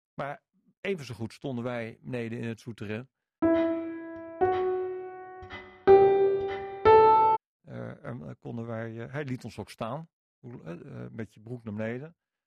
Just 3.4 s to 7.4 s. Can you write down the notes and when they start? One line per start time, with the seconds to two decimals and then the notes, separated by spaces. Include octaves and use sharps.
3.42 E4
4.41 F#4
5.87 G4
6.85 A4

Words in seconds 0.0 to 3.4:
Maar even zo goed stonden wij beneden in het souterrain.